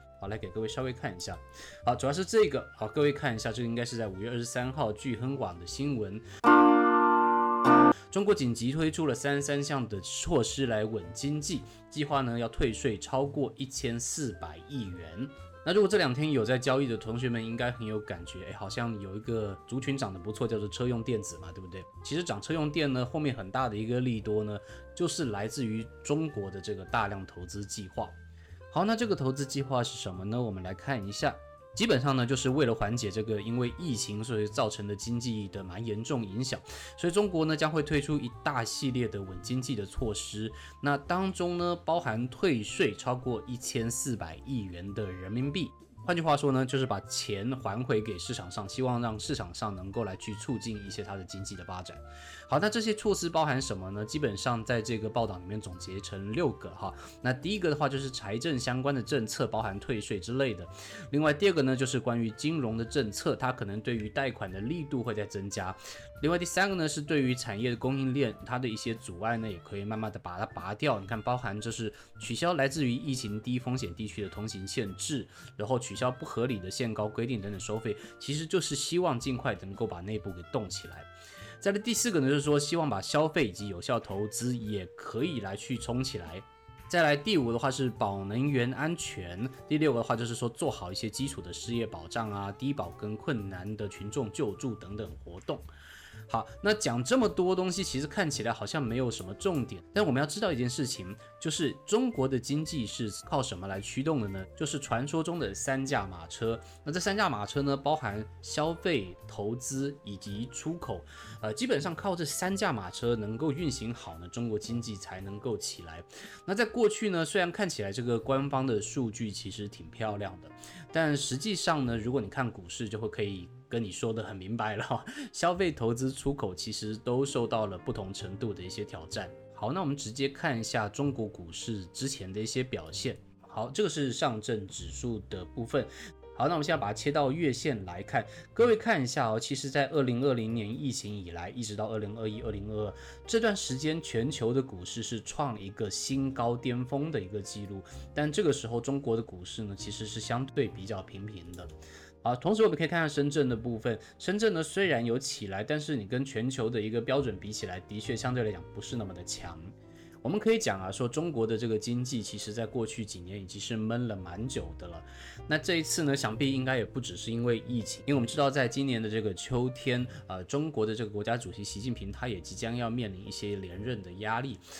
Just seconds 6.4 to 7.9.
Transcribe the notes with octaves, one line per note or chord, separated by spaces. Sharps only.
A#3 D4 F4
C3 F3 A#3 D4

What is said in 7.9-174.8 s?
中国紧急推出了三十三项的措施来稳经济，计划呢要退税超过一千四百亿元。那如果这两天有在交易的同学们，应该很有感觉，哎，好像有一个族群涨得不错，叫做车用电子嘛，对不对？其实涨车用电呢，后面很大的一个利多呢，就是来自于中国的这个大量投资计划。好，那这个投资计划是什么呢？我们来看一下。基本上呢，就是为了缓解这个因为疫情所以造成的经济的蛮严重影响，所以中国呢将会推出一大系列的稳经济的措施。那当中呢，包含退税超过一千四百亿元的人民币。换句话说呢，就是把钱还回给市场上，希望让市场上能够来去促进一些它的经济的发展。好，那这些措施包含什么呢？基本上在这个报道里面总结成六个哈。那第一个的话就是财政相关的政策，包含退税之类的。另外第二个呢就是关于金融的政策，它可能对于贷款的力度会在增加。另外第三个呢是对于产业的供应链，它的一些阻碍呢也可以慢慢的把它拔掉。你看，包含就是取消来自于疫情低风险地区的通行限制，然后。取消不合理的限高规定等等收费，其实就是希望尽快能够把内部给动起来。再来第四个呢，就是说希望把消费以及有效投资也可以来去冲起来。再来第五的话是保能源安全，第六个的话就是说做好一些基础的失业保障啊、低保跟困难的群众救助等等活动。好，那讲这么多东西，其实看起来好像没有什么重点。但我们要知道一件事情，就是中国的经济是靠什么来驱动的呢？就是传说中的三驾马车。那这三驾马车呢，包含消费、投资以及出口。呃，基本上靠这三驾马车能够运行好呢，中国经济才能够起来。那在过去呢，虽然看起来这个官方的数据其实挺漂亮的，但实际上呢，如果你看股市，就会可以。跟你说的很明白了， 消费、投资、出口其实都受到了不同程度的一些挑战。好，那我们直接看一下中国股市之前的一些表现。好，这个是上证指数的部分。好，那我们现在把它切到月线来看，各位看一下哦。其实，在二零二零年疫情以来，一直到二零二一、二零二二这段时间，全球的股市是创一个新高巅峰的一个记录。但这个时候，中国的股市呢，其实是相对比较平平的。啊，同时我们可以看看深圳的部分，深圳呢虽然有起来，但是你跟全球的一个标准比起来，的确相对来讲不是那么的强。我们可以讲啊，说中国的这个经济，其实在过去几年已经是闷了蛮久的了。那这一次呢，想必应该也不只是因为疫情，因为我们知道，在今年的这个秋天，呃，中国的这个国家主席习近平他也即将要面临一些连任的压力，